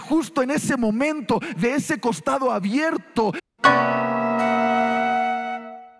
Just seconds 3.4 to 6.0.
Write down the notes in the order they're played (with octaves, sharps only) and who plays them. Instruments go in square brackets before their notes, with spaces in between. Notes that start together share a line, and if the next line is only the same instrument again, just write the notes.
[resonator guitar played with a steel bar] C3 B3 C#4 [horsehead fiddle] A#3 E5 [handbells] D5 C#6 F#6
[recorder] F#5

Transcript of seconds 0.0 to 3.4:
justo en ese momento de ese costado abierto